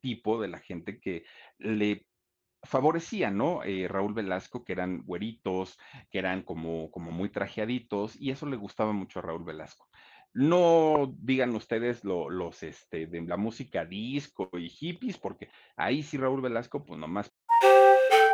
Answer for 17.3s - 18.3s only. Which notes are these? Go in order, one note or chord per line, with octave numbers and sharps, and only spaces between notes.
A#5
G4 C5
A4 G5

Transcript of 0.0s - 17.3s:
tipo de la gente que le favorecía, ¿no? Eh, Raúl Velasco, que eran güeritos, que eran como, como muy trajeaditos, y eso le gustaba mucho a Raúl Velasco. No digan ustedes los este, de la música disco y hippies, porque ahí sí Raúl Velasco, pues nomás